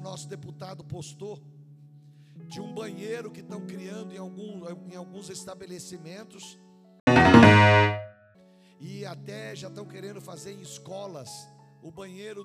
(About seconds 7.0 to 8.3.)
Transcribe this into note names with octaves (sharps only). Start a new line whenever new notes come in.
B2
E2
F#2
A#2
G#2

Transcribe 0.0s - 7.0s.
nosso deputado, postou. De um banheiro que estão criando em, algum, em alguns estabelecimentos.